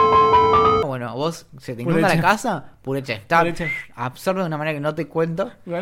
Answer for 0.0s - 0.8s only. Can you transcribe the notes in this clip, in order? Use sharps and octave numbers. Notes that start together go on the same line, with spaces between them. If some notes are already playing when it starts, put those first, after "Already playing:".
Already playing: A4 C6
C6
B5
D6
D#6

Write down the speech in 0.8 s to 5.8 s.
Bueno, vos se te inunda la casa, pure chef. Está-. Absorbe de una manera que no te cuento.